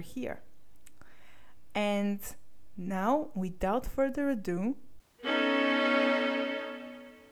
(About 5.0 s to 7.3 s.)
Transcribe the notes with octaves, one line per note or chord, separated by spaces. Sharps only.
B3 C#4 D#4 A4